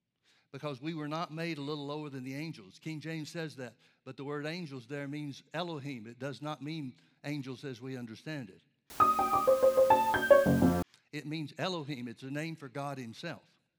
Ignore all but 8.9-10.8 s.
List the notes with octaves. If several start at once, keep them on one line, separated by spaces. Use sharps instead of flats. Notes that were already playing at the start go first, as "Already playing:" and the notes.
D#6
G5
D6
C5
C5
C5
A5
G6
C#5
F#1
F2